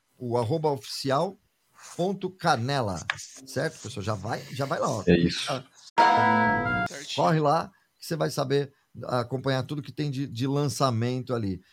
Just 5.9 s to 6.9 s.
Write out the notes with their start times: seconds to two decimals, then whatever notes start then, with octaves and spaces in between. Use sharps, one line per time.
5.98 B3 E4 F5 F#5 A#5
6.17 A2
6.47 G1
6.65 B1 F5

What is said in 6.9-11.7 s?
Corre lá que você vai saber acompanhar tudo que tem de, de lançamento ali.